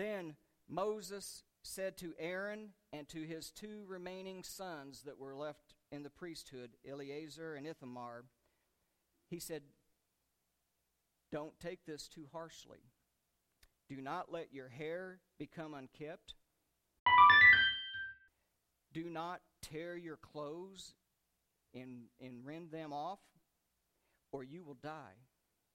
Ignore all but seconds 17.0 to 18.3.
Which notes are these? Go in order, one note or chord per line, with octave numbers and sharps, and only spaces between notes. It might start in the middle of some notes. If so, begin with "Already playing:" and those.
B5
D6
A6
B6
G6